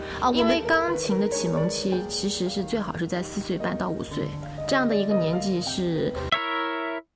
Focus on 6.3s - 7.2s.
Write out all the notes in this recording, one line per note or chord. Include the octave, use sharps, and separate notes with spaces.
E4 A#4 C#5 E5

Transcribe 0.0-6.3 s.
啊，因为钢琴的启蒙期其实是。最好是在四岁半到五岁这样的一个年纪，是